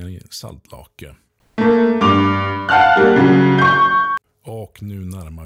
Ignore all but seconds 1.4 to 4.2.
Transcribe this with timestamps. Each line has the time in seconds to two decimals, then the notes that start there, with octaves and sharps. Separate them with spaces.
1.58 A3 A#3
2.01 G2 D6 F7
2.69 F5 F#5 A5 F6 F#6
2.96 G3 A#3
3.16 C#3 F#3
3.58 C#6 G6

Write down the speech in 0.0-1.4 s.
i saltlake.